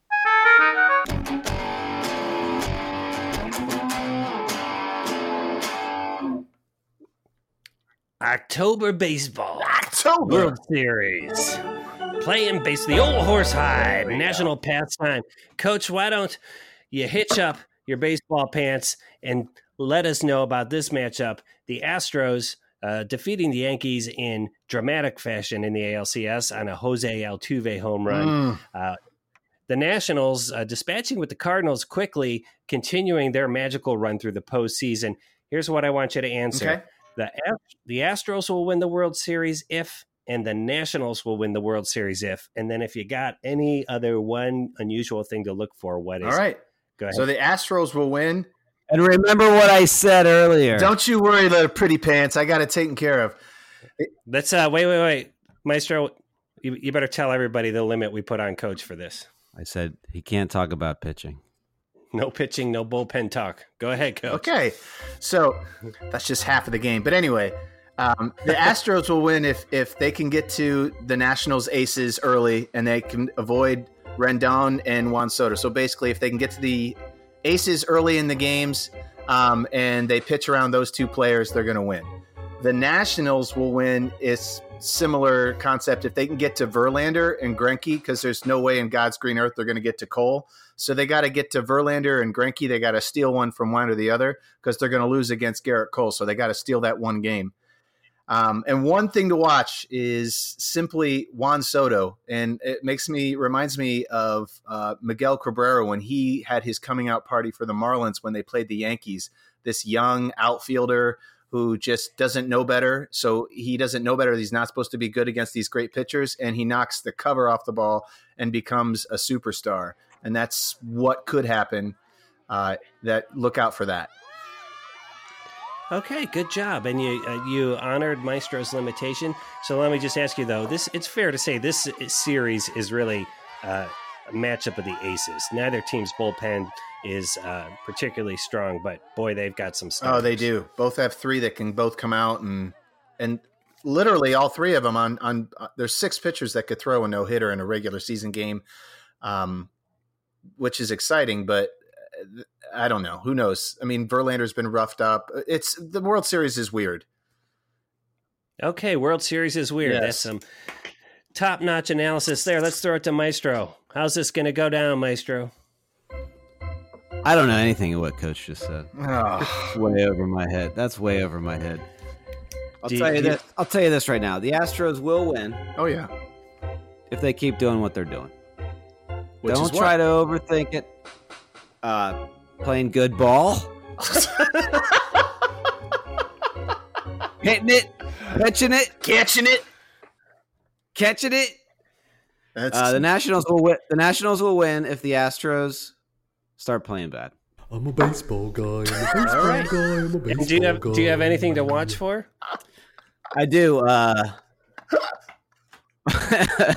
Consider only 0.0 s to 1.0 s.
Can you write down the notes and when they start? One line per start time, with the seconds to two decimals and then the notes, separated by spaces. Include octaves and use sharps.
0.12 G#5
0.25 A4
0.45 A#4
0.60 D#4
0.76 F#5
0.89 C#5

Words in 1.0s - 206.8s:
October baseball. October. World Series. Playing base, the old horsehide, national pastime. Coach, why don't you hitch up your baseball pants and let us know about this matchup? The Astros uh, defeating the Yankees in dramatic fashion in the ALCS on a Jose Altuve home run. Mm. Uh, the Nationals uh, dispatching with the Cardinals quickly, continuing their magical run through the postseason. Here's what I want you to answer Okay. The the Astros will win the World Series if, and the Nationals will win the World Series if. And then if you got any other one unusual thing to look for, what is? All it? right. go ahead. So the Astros will win. And remember what I said earlier. Don't you worry, little pretty pants. I got it taken care of. Let's uh, wait, wait, wait, Maestro. You, you better tell everybody the limit we put on Coach for this. I said he can't talk about pitching. No pitching, no bullpen talk. Go ahead, Coach. Okay. So that's just half of the game. But anyway, um, the Astros will win if if they can get to the Nationals aces early and they can avoid Rendon and Juan Soto. So basically, if they can get to the aces early in the games, um, and they pitch around those two players, they're going to win. The Nationals will win. It's similar concept. If they can get to Verlander and Greinke, because there's no way in God's green earth they're going to get to Cole. So they got to get to Verlander and Greinke. They got to steal one from one or the other because they're going to lose against Gerrit Cole. So they got to steal that one game. Um, and one thing to watch is simply Juan Soto, and it makes me reminds me of uh, Miguel Cabrera when he had his coming out party for the Marlins when they played the Yankees. This young outfielder who just doesn't know better, so he doesn't know better. He's not supposed to be good against these great pitchers, and he knocks the cover off the ball and becomes a superstar. And that's what could happen. Uh, that look out for that. Okay, good job, and you uh, you honored Maestro's limitation. So let me just ask you though, this it's fair to say this series is really uh, a matchup of the aces. Neither team's bullpen is uh, particularly strong, but boy, they've got some stuff. Oh, they do. Both have three that can both come out and and literally all three of them on on. Uh, there's six pitchers that could throw a no hitter in a regular season game, um, which is exciting, but I don't know. Who knows? I mean, Verlander's been roughed up. It's the World Series is weird. Okay, World Series is weird. Yes. That's some top notch analysis there. Let's throw it to Maestro. How's this going to go down, Maestro? I don't know anything of what Coach just said. Oh. way over my head. That's way over my head. I'll do tell you, you this. I'll tell you this right now. The Astros will win. Oh yeah. If they keep doing what they're doing. Which don't try to overthink it uh, playing good ball, hitting it, catching it, catching it, catching it. Uh, the Nationals will win. The Nationals will win if the Astros start playing bad. I'm a baseball guy. I'm a baseball right. guy. I'm a baseball do you have guy. Do you have anything to watch for? I do. Uh,